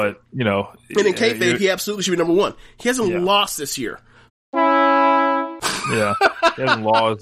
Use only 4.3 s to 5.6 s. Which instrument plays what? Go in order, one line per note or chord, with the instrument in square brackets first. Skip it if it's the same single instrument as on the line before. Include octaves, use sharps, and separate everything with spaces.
[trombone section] C#4 E4